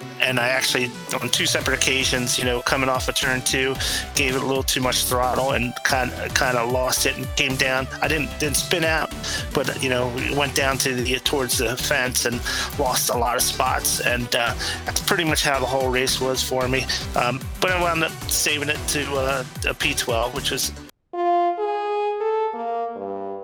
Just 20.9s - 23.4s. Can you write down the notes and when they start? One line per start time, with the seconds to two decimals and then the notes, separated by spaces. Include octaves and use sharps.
21.14 F4
21.58 G#4
22.20 A4
22.54 A#3
22.96 G2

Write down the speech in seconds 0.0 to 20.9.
and I actually, on two separate occasions, you know, coming off a of turn two, gave it a little too much throttle and kind of kind of lost it and came down. I didn't didn't spin out, but you know, went down to the towards the fence and lost a lot of spots. And uh, that's pretty much how the whole race was for me. Um, but I wound up saving it to uh, a P12, which was